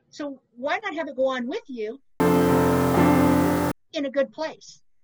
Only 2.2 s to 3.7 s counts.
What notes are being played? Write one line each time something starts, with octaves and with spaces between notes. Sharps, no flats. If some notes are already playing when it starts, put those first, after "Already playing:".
Already playing: F1 F2 F3 D4 A4 C5
F1
F2 F3 D4
F1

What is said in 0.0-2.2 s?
So why not have it go on with you